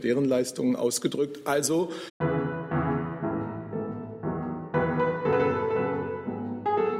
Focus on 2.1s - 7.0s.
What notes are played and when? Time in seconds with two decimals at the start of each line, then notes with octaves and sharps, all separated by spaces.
2.20 E2 C#3 E3 B4
2.71 E2 C#3 E3
3.22 A1 G#2 E3
3.73 A1 G#2 E3 A4
4.23 E2 D#3 F#3
4.74 E2 D#3 F#3 B4
4.99 B4
5.25 F#2 C#3 F#3 A4
5.33 B4
5.40 A4
5.70 A4
5.76 F#2 C#3 F#3 B4
6.26 G#1 G#2 F#3
6.66 G#4
6.77 F#3 A4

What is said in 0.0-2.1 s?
deren Leistungen ausgedrückt. Also